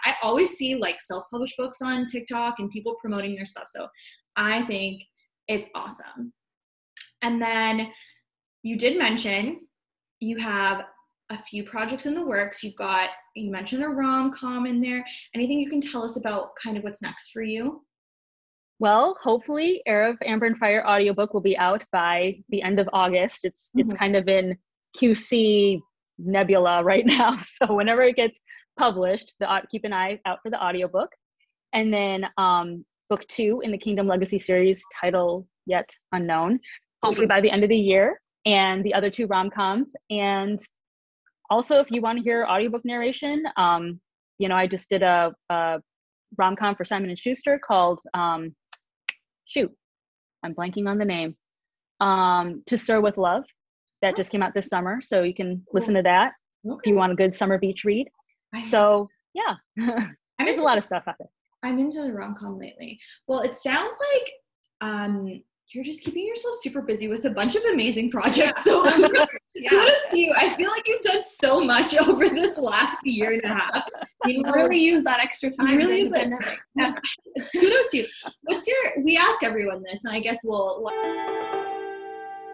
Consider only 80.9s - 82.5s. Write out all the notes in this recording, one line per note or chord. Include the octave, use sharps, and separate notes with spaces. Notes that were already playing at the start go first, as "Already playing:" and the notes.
Already playing: G4 A4
E4
G4
A4
G4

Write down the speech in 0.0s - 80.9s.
I always see like self-published books on TikTok and people promoting their stuff. So I think it's awesome. And then you did mention you have a few projects in the works. You've got, you mentioned a rom com in there. Anything you can tell us about kind of what's next for you? Well, hopefully, Heir of Amber and Fire audiobook will be out by the end of August. It's mm-hmm. it's kind of in QC nebula right now. So whenever it gets published, the keep an eye out for the audiobook. And then um, book two in the Kingdom Legacy series, title yet unknown, hopefully by the end of the year and the other two rom-coms and also if you want to hear audiobook narration um, you know i just did a, a rom-com for simon and schuster called um, shoot i'm blanking on the name um, to stir with love that just came out this summer so you can listen to that okay. if you want a good summer beach read so yeah there's a lot of stuff out there i'm into the rom-com lately well it sounds like um you're just keeping yourself super busy with a bunch of amazing projects. So yeah. kudos to you. I feel like you've done so much over this last year and a half. You really use that extra time. really use it. Yeah. kudos to you. What's your? We ask everyone this, and I guess we'll, we'll